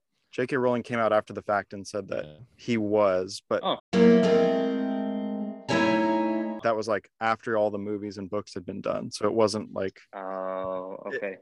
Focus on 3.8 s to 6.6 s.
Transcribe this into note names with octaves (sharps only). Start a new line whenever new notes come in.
F3 F#3 A#3 B3 E4
G#3 A3 C4 A#4
A3 D#4 E4 C#5 G#5 A#5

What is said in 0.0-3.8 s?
J.K. Rowling came out after the fact and said that Yeah. he was, but Oh.